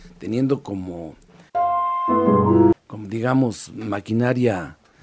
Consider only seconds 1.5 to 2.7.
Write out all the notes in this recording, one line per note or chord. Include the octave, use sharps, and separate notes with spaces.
F5 C6
A3 B3 E4
G2 B2 G#3
E4 F4 A#5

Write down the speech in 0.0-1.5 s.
teniendo como,